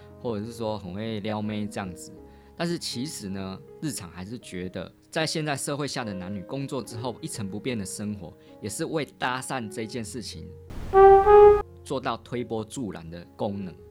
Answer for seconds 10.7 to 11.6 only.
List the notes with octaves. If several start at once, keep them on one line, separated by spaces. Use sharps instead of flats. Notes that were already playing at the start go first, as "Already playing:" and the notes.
G4
G#4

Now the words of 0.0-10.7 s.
或者是说很会撩妹这样子。但是其实呢，日常还是觉得，在现在社会下的男女工作之后一成不变的生活，也是为搭讪这件事情